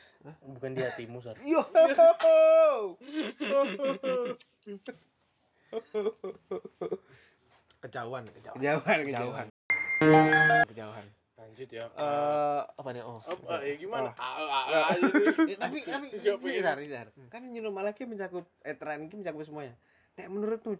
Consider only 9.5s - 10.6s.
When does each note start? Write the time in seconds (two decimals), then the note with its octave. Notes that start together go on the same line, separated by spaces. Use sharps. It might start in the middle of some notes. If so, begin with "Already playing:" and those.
9.70 C7
10.01 D#3
10.14 G5
10.32 G#6
10.50 F5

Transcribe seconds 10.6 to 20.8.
kejauhan lanjut ya. Eh apa nih? Oh. Apa? Ya gimana. Ah, ah, ah, tapi pengen. Rizar, Rizar. kan normal lagi mencakup eh tren ini mencakup semuanya. Nek menurutmu